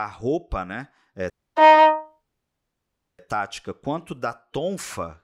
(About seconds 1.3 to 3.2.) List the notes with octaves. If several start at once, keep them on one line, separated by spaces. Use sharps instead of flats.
D#4